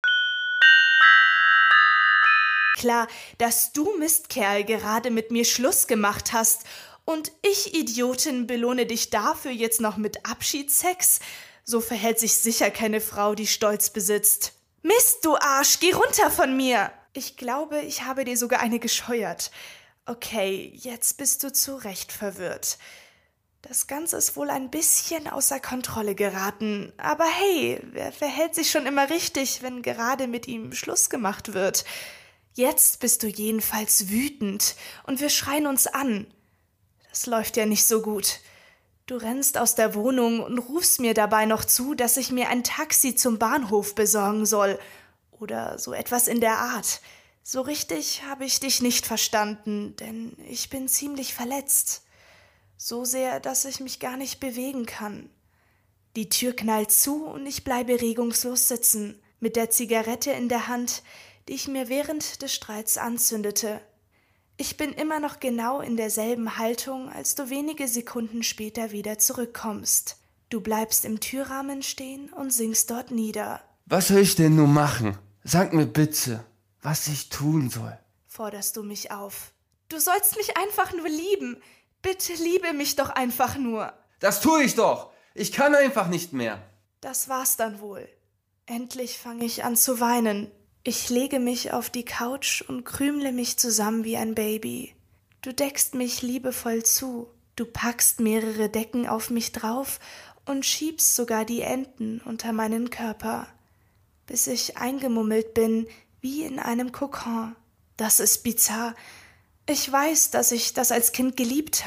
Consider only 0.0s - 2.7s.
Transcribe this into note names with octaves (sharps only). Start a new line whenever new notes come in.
F#6 G7
G6 A#6 F7 F#7
E6 G#6 B6
D#6 G#6 A6
E6 A6 D#7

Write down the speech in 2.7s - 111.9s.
klar, dass du Mistkerl gerade mit mir Schluss gemacht hast und ich, Idiotin, belohne dich dafür jetzt noch mit Abschiedssex? So verhält sich sicher keine Frau, die Stolz besitzt. Mist, du Arsch, geh runter von mir! Ich glaube, ich habe dir sogar eine gescheuert. Okay, jetzt bist du zu Recht verwirrt. Das Ganze ist wohl ein bisschen außer Kontrolle geraten. Aber hey, wer verhält sich schon immer richtig, wenn gerade mit ihm Schluss gemacht wird? Jetzt bist du jedenfalls wütend und wir schreien uns an. Das läuft ja nicht so gut. Du rennst aus der Wohnung und rufst mir dabei noch zu, dass ich mir ein Taxi zum Bahnhof besorgen soll. Oder so etwas in der Art. So richtig habe ich dich nicht verstanden, denn ich bin ziemlich verletzt. So sehr, dass ich mich gar nicht bewegen kann. Die Tür knallt zu und ich bleibe regungslos sitzen, mit der Zigarette in der Hand, die ich mir während des Streits anzündete. Ich bin immer noch genau in derselben Haltung, als du wenige Sekunden später wieder zurückkommst. Du bleibst im Türrahmen stehen und singst dort nieder. Was soll ich denn nun machen? Sag mir bitte, was ich tun soll. Forderst du mich auf. Du sollst mich einfach nur lieben. Bitte liebe mich doch einfach nur. Das tue ich doch. Ich kann einfach nicht mehr. Das war's dann wohl. Endlich fange ich an zu weinen. Ich lege mich auf die Couch und krümle mich zusammen wie ein Baby. Du deckst mich liebevoll zu, du packst mehrere Decken auf mich drauf und schiebst sogar die Enten unter meinen Körper, bis ich eingemummelt bin wie in einem Kokon. Das ist bizarr. Ich weiß, dass ich das als Kind geliebt